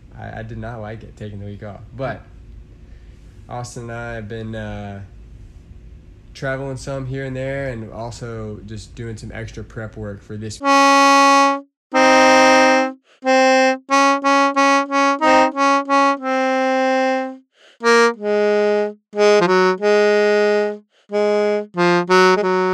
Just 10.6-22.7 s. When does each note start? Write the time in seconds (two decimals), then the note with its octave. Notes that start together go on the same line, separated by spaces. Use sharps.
10.63 C#4
11.94 C4 D#4
13.25 C4
13.91 C#4
14.24 C#4
14.56 C#4
14.88 C#4
15.21 C4 D#4
15.55 C#4
15.88 C#4
16.20 C4
17.83 A#3
18.17 G#3
19.15 G#3
19.41 F3
19.47 F#3
19.81 G#3
21.12 G#3
21.77 F3
22.10 F#3
22.37 G#3
22.43 F#3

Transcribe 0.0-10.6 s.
I I did not like it taking the week off, but Austin and I have been uh, traveling some here and there, and also just doing some extra prep work for this